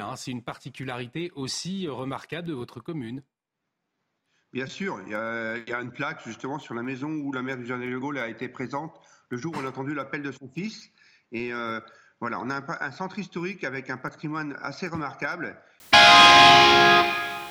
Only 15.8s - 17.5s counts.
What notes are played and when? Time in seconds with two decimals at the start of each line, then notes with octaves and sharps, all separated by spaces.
15.93 F4 G#4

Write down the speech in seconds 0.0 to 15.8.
Hein. C'est une particularité aussi remarquable de votre commune. Bien sûr, il y, a, une plaque justement sur la maison où la mère du général de Gaulle a été présente le jour où on a entendu l'appel de son fils. Et euh, voilà, on a un, centre historique avec un patrimoine assez remarquable